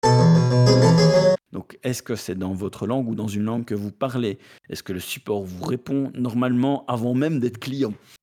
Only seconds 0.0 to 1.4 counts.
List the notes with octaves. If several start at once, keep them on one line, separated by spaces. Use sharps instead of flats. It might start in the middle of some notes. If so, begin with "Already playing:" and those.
B2 A4 A5
E2
B2
B2
C2 G#4 G#5
E3 A4 A5
D#2 G#4 G#5
F#3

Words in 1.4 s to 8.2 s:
Donc, est-ce que c'est dans votre langue ou dans une langue que vous parlez? Est-ce que le support vous répond normalement avant même d'être client?